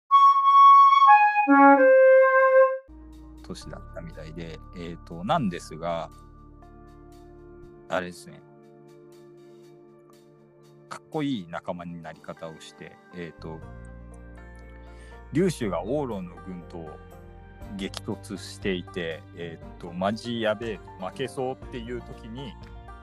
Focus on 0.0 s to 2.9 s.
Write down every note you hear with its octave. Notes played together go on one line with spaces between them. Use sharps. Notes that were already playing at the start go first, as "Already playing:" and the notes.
C#6
C#6
G#5
C#4
C5